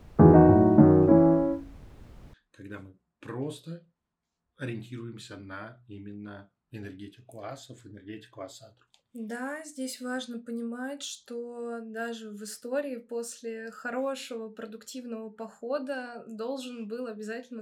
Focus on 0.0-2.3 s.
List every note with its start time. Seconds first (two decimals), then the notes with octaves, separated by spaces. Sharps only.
0.19 E2 D#3 F#3 E4 G#4
0.34 D#4 F#4
0.48 A2 F#3
0.78 F#2 D#3 F#3
1.08 E3 C#4 E4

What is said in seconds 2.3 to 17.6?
когда мы просто ориентируемся на именно энергетику асов, энергетику асатру. Да, здесь важно понимать, что даже в истории после хорошего продуктивного похода должен был обязательно